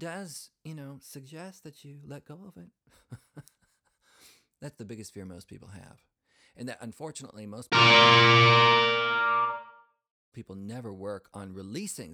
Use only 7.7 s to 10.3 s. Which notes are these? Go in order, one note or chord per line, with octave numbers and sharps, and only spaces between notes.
A#4 D5